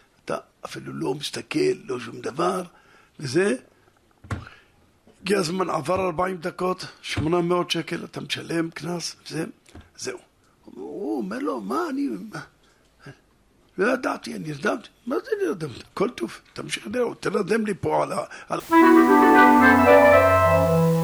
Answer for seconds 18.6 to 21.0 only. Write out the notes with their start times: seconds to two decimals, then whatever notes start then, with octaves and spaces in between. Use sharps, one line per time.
18.72 E4
18.81 B3 F#4
18.94 E4 G4
19.07 D4 E4 G4
19.21 F#4 A4
19.34 B3 G4 B4
19.60 F#2 A4 C5
19.77 E5
19.86 F#2 B4 D5
20.02 D5
20.12 F#2 C5 E5
20.39 E3
20.65 E3